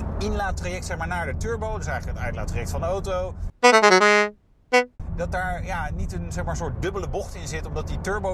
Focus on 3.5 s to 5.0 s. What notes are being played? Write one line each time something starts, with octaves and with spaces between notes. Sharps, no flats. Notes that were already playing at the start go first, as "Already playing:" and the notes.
B3
A3
G#3
F#3
G#3
B3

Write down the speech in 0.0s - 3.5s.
inlaattraject zeg maar, naar de turbo, dus eigenlijk het uitlaattraject van de auto,